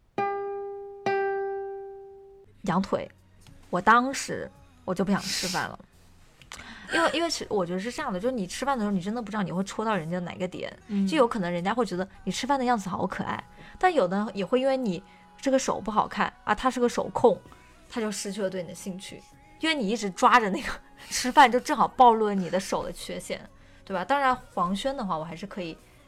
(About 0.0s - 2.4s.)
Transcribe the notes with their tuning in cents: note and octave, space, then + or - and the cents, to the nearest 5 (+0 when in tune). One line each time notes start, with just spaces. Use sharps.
G4 +35
G4 +5